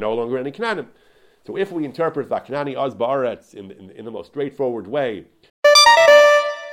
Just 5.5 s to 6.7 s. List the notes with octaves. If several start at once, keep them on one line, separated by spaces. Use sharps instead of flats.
D5
D6
A#5
E5
D5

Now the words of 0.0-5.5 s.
no longer any Canaanim. So if we interpret the Kanani Az Baretz in, in, in, the most straightforward way,